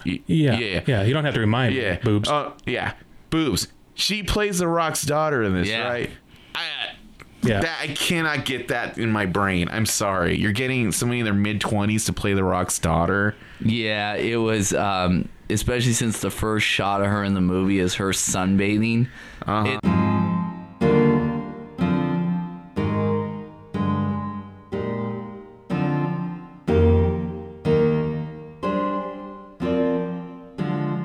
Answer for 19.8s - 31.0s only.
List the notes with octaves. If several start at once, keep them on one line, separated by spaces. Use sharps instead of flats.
G#2 F3 G#3 C4 D#4
D#2 D3 G3 A#3 F4
D3 F3 C4
G#2 D#3 G#3 D#4 A#4
G2 D3 G#3
A#2 G#3 D#4 G4
D3 F3 C4 D#4
F2 D#3 A#3 D#4 G4
D#2 D#3 A#3 D#4
G3 D4 G#4 C5
F3 C4 F4 A#4 D5
D3 F3 G#3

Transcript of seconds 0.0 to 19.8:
Y- Yeah, yeah, yeah. You don't have to remind me. yeah. boobs. Oh, yeah, boobs. She plays the Rock's daughter in this, Yeah. right? I, yeah, that, I cannot get that in my brain. I'm sorry. You're getting somebody in their mid twenties to play the Rock's daughter. Yeah, it was, um, especially since the first shot of her in the movie is her sunbathing. Uh-huh.